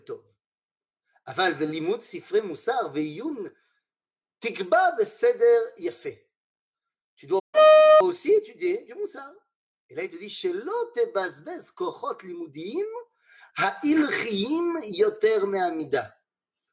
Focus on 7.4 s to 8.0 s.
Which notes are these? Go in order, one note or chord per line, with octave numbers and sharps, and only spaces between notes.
D#5